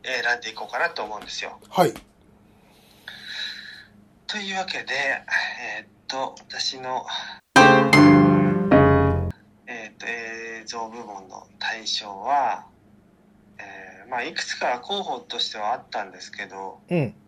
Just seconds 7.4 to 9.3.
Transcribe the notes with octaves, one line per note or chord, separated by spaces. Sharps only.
C#3 A3 G4 C5
D2 G2 F3 G3 C6
F1 C#3 D#5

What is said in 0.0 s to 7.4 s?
選んでいこうかなと思うんですよ。はい。というわけで、えーっと、私の、